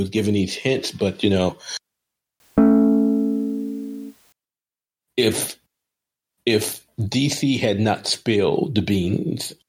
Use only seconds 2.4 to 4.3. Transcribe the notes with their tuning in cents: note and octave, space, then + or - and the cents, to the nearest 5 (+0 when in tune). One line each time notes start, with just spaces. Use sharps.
A3 +0 C#4 +0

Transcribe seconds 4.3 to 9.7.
if if DC had not spilled the beans